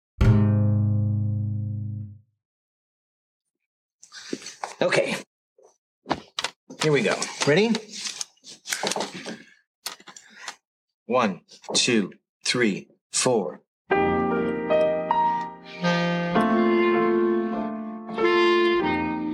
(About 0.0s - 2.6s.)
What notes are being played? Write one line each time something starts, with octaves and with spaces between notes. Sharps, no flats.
G#2 C3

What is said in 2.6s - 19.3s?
Okay. Here we go. Ready? One, two, three, four.